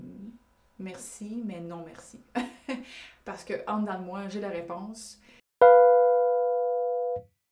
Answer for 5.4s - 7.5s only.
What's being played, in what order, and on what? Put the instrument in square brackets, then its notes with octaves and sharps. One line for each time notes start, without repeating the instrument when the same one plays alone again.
[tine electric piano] B4 F5